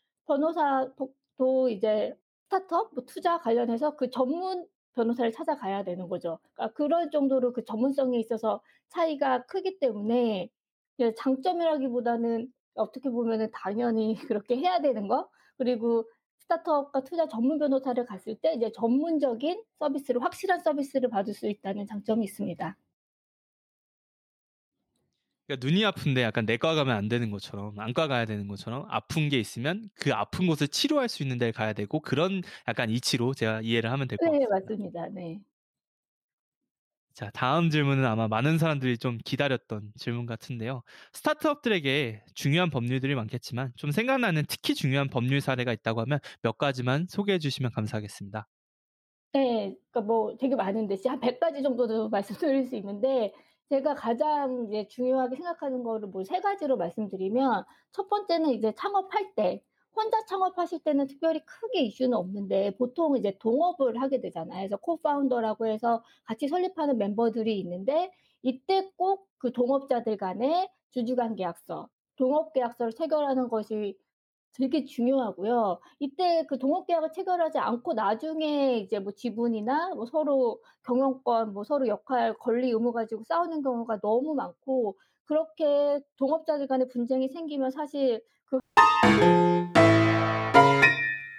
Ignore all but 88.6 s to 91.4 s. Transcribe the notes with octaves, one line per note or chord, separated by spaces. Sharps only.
A5 A#5 C6 D#6 A6
C#2 A2
F3 G#4
A1 A2 E5
C#3 A#4 F5 B5
A6 A#6 D7 D#7